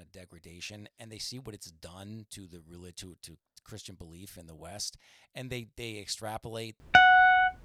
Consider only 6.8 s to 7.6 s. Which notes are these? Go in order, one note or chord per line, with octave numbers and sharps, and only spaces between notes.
F#5